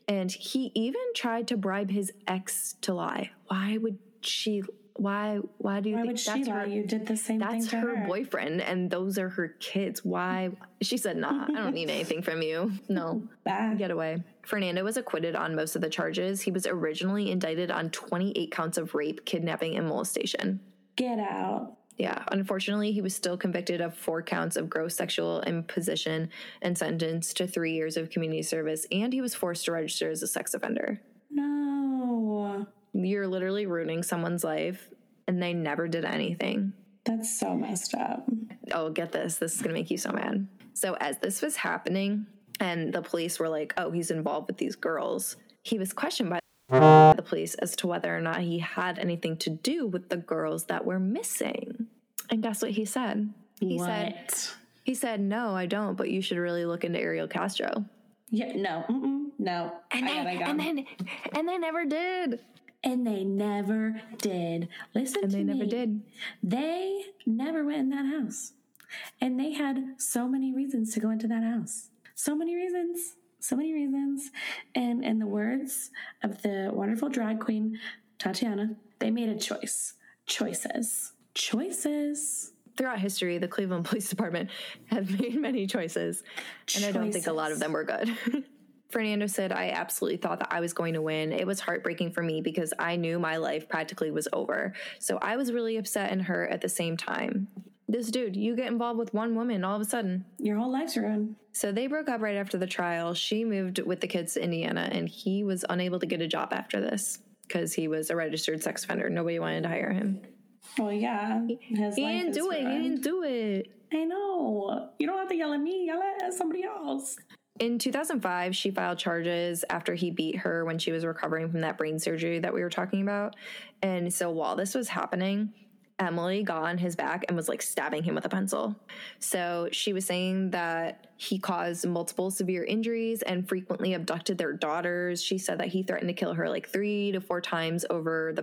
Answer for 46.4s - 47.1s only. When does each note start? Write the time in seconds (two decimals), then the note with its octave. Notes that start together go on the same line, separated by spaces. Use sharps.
46.72 C3
46.79 D#3